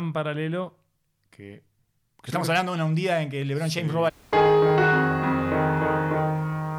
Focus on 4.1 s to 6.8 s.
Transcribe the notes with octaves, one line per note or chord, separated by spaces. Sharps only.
D#3 G#4
D#3
F#4
F2
F2
D#3
D#3
D#3